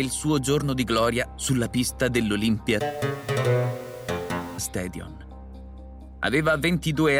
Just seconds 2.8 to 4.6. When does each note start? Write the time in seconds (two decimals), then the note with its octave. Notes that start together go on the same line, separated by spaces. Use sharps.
2.81 D3
3.02 C#3
3.29 C#3
3.37 C3
3.45 B2
4.09 F2
4.30 F2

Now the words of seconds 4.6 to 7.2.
Stadium. Aveva 22